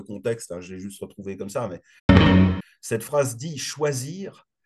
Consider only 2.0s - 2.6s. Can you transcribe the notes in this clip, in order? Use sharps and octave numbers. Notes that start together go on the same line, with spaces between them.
F#2
G2
D#3
F#2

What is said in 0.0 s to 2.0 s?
le contexte, hein, j'ai juste retrouvé comme ça, mais